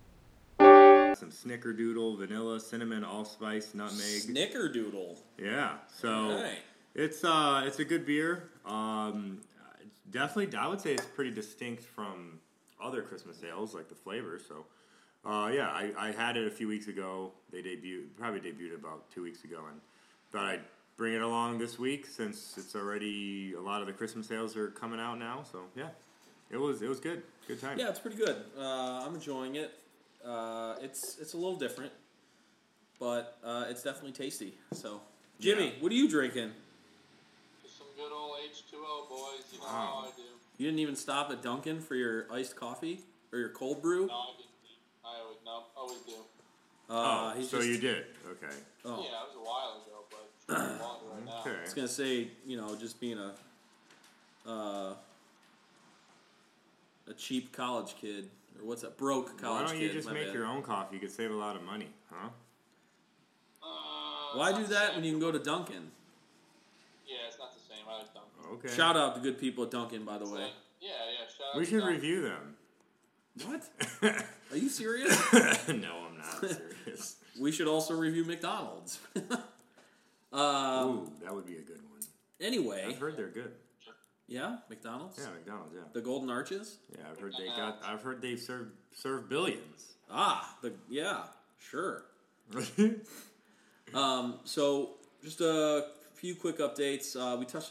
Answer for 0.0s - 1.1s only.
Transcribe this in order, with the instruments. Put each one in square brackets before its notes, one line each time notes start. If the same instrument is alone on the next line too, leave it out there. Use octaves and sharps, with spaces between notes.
[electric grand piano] D4 C#5 [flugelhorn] G4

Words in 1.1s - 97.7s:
some Snickerdoodle, vanilla, cinnamon, allspice, nutmeg. Snickerdoodle. yeah, so Alright. it's uh, it's a good beer. Um, definitely, I would say it's pretty distinct from other Christmas ales, like the flavor. So, uh, yeah, I, I had it a few weeks ago. They debuted, probably debuted about two weeks ago, and thought I'd bring it along this week since it's already a lot of the Christmas sales are coming out now. So, yeah, it was it was good, good time. Yeah, it's pretty good. Uh, I'm enjoying it. Uh, it's it's a little different, but uh, it's definitely tasty. So, Jimmy, Yeah. what are you drinking? Just some good old H2O, boys. You know Wow. how I do. You didn't even stop at Dunkin' for your iced coffee or your cold brew. No, I didn't. I always, no, always do. Uh, oh, he's so just- you did? Okay. Oh, Yeah, it was a while ago, but it's been longer right now. Okay. I was gonna say, you know, just being a uh, a cheap college kid or what's that? Broke college Why don't you kid. just make bad. your own coffee? You could save a lot of money, huh? Uh, Why do that when you can go to Dunkin'? Yeah, it's not the same. I like Dunkin'. Okay. Shout out to good people at Dunkin', by the way. Yeah, yeah. Shout out We to should Dunkin'. review them. What? Are you serious? no, I'm not serious. we should also review McDonald's. Um, Ooh, that would be a good one. anyway, I've heard they're good. yeah, McDonald's. Yeah, McDonald's. Yeah, The Golden Arches. yeah. I've heard they got. I've heard they've served served billions. Ah, the yeah, sure. Um, so just a few quick updates. Uh, we touched